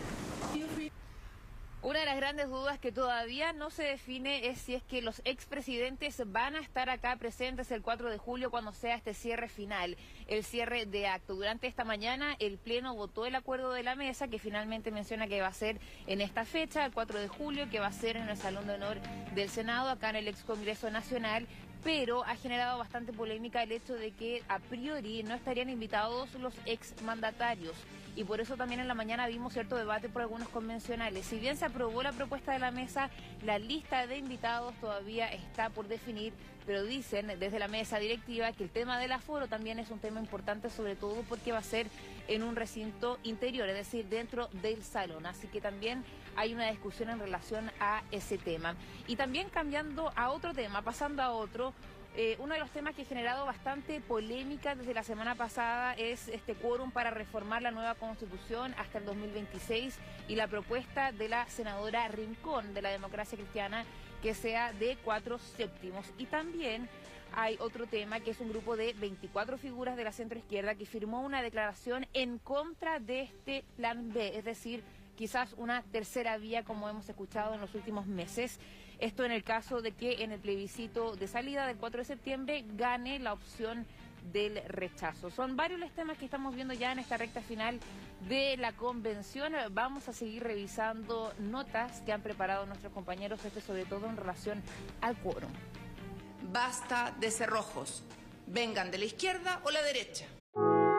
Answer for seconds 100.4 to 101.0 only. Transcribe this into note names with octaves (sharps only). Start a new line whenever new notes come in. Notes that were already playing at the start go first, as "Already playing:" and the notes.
A2 E3 F#4 G#4